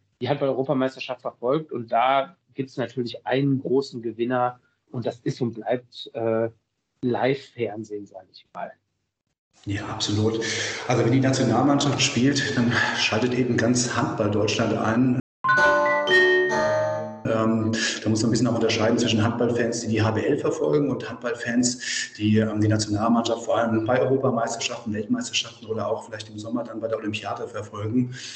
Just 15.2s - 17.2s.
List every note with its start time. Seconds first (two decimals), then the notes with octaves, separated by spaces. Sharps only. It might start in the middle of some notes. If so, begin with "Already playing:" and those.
15.44 C6 F#6
15.57 F3 G3 D4
15.86 B6
16.07 D2 A#6 G7
16.49 A2 D#3 A3